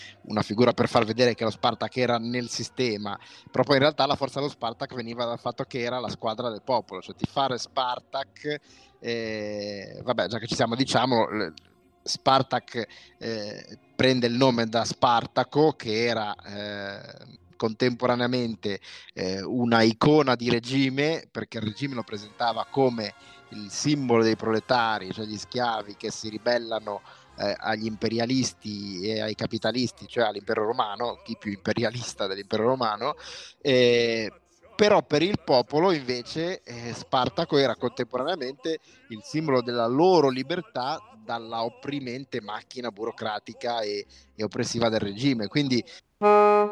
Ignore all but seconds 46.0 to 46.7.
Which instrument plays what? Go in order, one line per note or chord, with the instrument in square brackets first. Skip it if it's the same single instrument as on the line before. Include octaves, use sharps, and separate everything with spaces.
[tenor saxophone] G#3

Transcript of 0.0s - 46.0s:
una figura per far vedere che lo Spartak era nel sistema, però poi in realtà la forza dello Spartak veniva dal fatto che era la squadra del popolo, cioè ti fare Spartak, eh, vabbè già che ci siamo diciamo Spartak eh, prende il nome da Spartaco, che era eh, contemporaneamente eh, una icona di regime, perché il regime lo presentava come il simbolo dei proletari, cioè gli schiavi che si ribellano eh, agli imperialisti e ai capitalisti, cioè all'impero romano, chi più imperialista dell'impero romano. Eh, però per il popolo invece eh, Spartaco era contemporaneamente il simbolo della loro libertà dalla opprimente macchina burocratica e, e oppressiva del regime, quindi